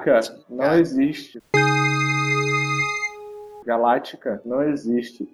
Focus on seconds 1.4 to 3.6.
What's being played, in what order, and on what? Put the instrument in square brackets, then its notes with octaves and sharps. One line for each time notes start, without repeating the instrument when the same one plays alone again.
[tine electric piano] C#3 D#4 G6 [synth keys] G#4 [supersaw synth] D#6 [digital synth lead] C7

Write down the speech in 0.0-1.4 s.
Galáctica não existe.